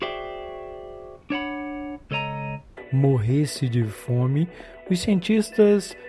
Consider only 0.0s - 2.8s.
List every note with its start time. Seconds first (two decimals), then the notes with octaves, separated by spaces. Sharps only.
0.02 F#4 G#4 C5 D5 E5 G5
1.30 D4 C#5 F#5 B5
2.11 C#2 A4 C#5 D#5 A#5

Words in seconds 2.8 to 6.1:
morresse de fome, os cientistas